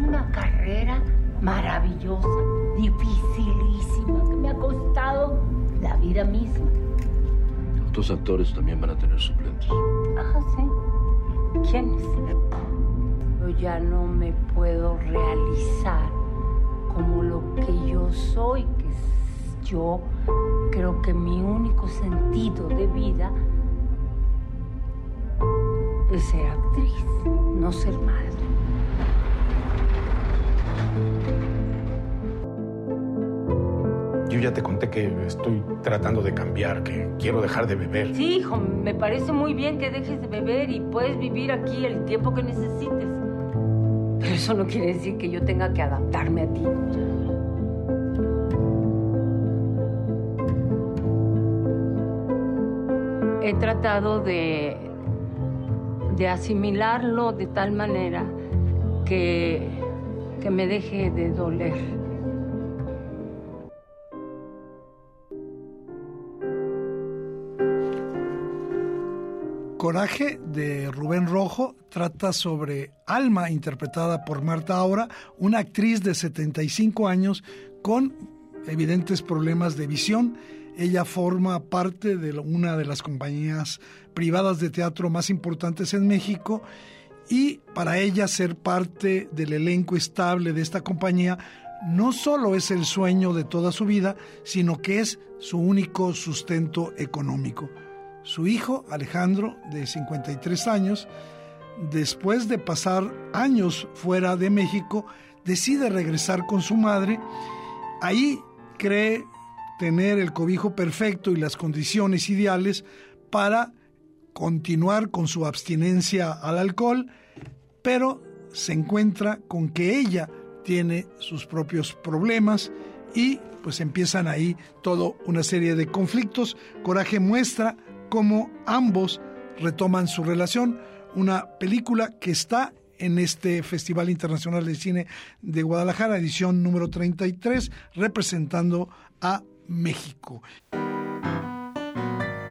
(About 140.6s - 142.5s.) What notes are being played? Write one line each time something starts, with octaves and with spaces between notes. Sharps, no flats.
D#3 G3 B3
G2 C3 E3 F3
B3
D4
A#2 F#3 B3
G#1 D5 A6 B6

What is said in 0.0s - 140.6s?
una carrera maravillosa, dificilísima, que me ha costado la vida misma. Otros actores también van a tener suplentes. Ah, sí. ¿Quiénes? Yo ya no me puedo realizar como lo que yo soy, que es yo creo que mi único sentido de vida es ser actriz, no ser madre. Yo ya te conté que estoy tratando de cambiar, que quiero dejar de beber. Sí, hijo, me parece muy bien que dejes de beber y puedes vivir aquí el tiempo que necesites. Pero eso no quiere decir que yo tenga que adaptarme a ti. He tratado de, de asimilarlo de tal manera que, que me deje de doler. Coraje de Rubén Rojo trata sobre Alma, interpretada por Marta Aura, una actriz de 75 años con evidentes problemas de visión. Ella forma parte de una de las compañías privadas de teatro más importantes en México y para ella ser parte del elenco estable de esta compañía no solo es el sueño de toda su vida, sino que es su único sustento económico. Su hijo, Alejandro, de 53 años, después de pasar años fuera de México, decide regresar con su madre. Ahí cree tener el cobijo perfecto y las condiciones ideales para continuar con su abstinencia al alcohol, pero se encuentra con que ella tiene sus propios problemas y pues empiezan ahí toda una serie de conflictos. Coraje muestra cómo ambos retoman su relación, una película que está en este Festival Internacional de Cine de Guadalajara, edición número 33, representando a México.